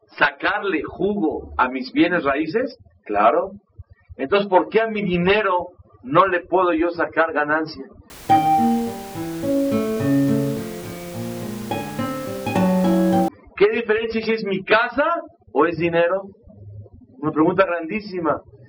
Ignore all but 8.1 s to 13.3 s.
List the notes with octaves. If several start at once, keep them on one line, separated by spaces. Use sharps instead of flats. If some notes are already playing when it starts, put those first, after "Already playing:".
D#3 G5
A#3
G3
E3
C#4
A3
C#3
A3
F3
F3
A#2
G#3
D3 G#5
C4
G3
G#5
F#3 A5
E4 G#5
B3 G5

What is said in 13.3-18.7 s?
¿Qué diferencia si es mi casa o es dinero? Una pregunta grandísima.